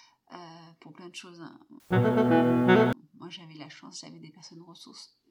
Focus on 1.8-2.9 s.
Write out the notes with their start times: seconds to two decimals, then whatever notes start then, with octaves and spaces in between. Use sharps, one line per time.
1.91 B2 F#3
2.04 A3
2.16 A3
2.29 E3
2.67 F#3
2.75 A3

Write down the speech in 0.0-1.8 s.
Euh, pour plein de choses. Hein.